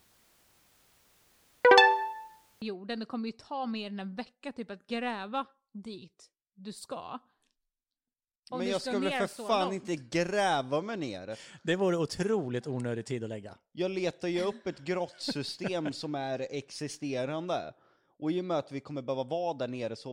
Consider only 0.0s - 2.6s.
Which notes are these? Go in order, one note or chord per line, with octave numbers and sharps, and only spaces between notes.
B4
G4
A5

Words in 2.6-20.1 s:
jorden, det kommer ju ta mer än en vecka typ att gräva dit du ska. Om Men du jag ska ska väl för fan långt. inte gräva mig ner. Det vore otroligt onödig tid att lägga. Jag letar ju upp ett grottsystem som är existerande. Och i och med att vi kommer behöva vara där nere så